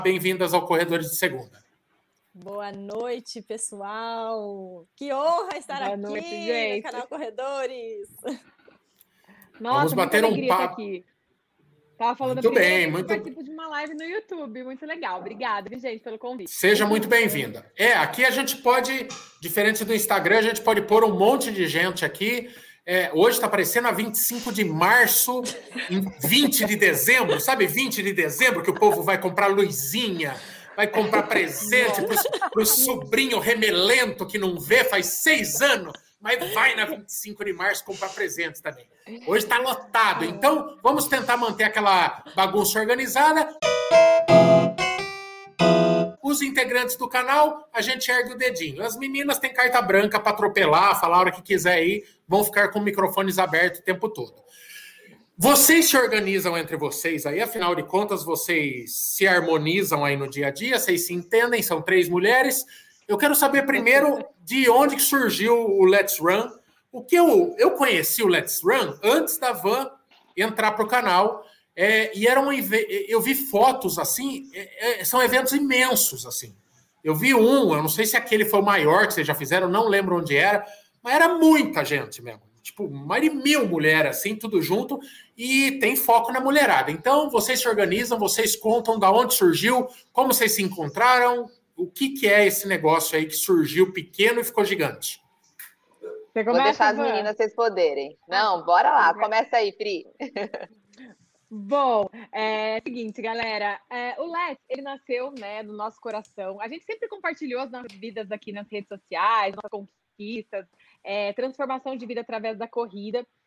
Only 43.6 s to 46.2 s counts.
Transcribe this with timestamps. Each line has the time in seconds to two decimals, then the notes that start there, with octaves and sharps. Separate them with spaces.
43.63 B4 D5 D#5
43.91 E4 A#4 C5
44.28 A1 C3 E3 F3 G#4
44.78 F#4 C5 F#5
44.99 G4
45.59 E2 F3 B4 D#6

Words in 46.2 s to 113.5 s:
Os integrantes do canal, a gente ergue o dedinho. As meninas têm carta branca para atropelar, falar a hora que quiser aí, vão ficar com microfones abertos o tempo todo. Vocês se organizam entre vocês aí, afinal de contas, vocês se harmonizam aí no dia a dia, vocês se entendem, são três mulheres. Eu quero saber primeiro de onde surgiu o Let's Run. O que eu, eu conheci o Let's Run antes da Van entrar para o canal. É, e era um, eve- eu vi fotos assim, é, é, são eventos imensos assim. Eu vi um, eu não sei se aquele foi o maior que vocês já fizeram, não lembro onde era, mas era muita gente mesmo. Tipo, mais de mil mulheres, assim, tudo junto, e tem foco na mulherada. Então, vocês se organizam, vocês contam da onde surgiu, como vocês se encontraram, o que, que é esse negócio aí que surgiu pequeno e ficou gigante. Você Vou começa, deixar as meninas vocês poderem. Não, bora lá. Começa aí, Pri. Bom, é seguinte, galera. é, o Let's, ele nasceu, né, no nosso coração. A gente sempre compartilhou as nossas vidas aqui nas redes sociais, nossas conquistas, é, transformação de vida através da corrida.